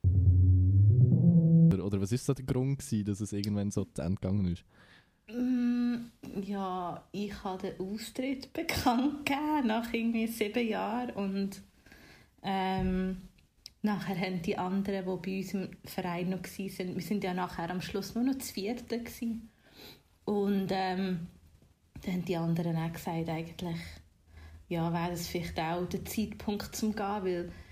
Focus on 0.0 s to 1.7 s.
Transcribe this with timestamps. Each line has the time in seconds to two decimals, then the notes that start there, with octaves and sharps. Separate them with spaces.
0.04 F2
0.15 F2
0.26 F2
0.36 F#2
0.69 G2
0.79 G#2
0.89 B2
1.01 B2
1.12 D#3
1.22 F3
1.33 E3